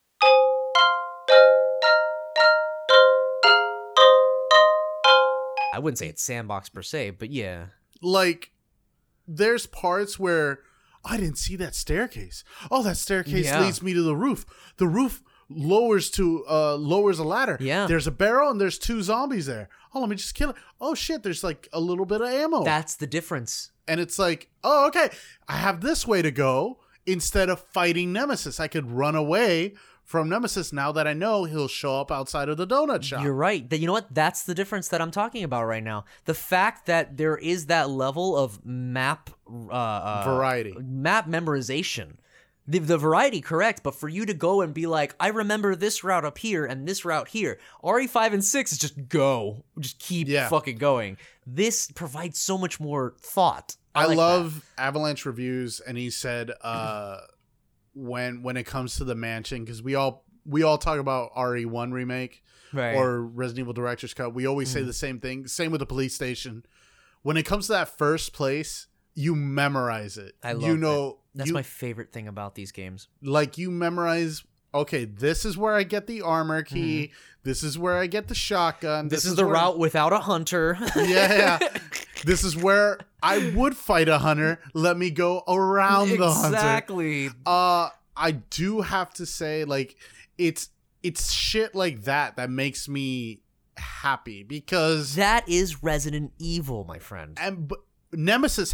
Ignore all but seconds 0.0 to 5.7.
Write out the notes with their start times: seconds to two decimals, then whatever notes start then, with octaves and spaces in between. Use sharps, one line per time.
0.21 C5 G#5 D#6
0.75 F5 C6 F6
1.28 C5 D#5 G#5 F6
1.82 D#5 A#5 F6
2.36 D#5 A#5 F6
2.89 C5 D#5 C6 F6
3.43 G#4 F5 A#5 F6
3.97 C5 D#5 C6 D#6
4.51 D#5 C6 D#6
5.04 C5 G#5 C6 F6
5.57 G#5